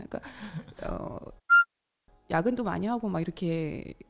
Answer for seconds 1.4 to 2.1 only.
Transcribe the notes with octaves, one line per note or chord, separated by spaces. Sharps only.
F6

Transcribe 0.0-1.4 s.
그러니까 어,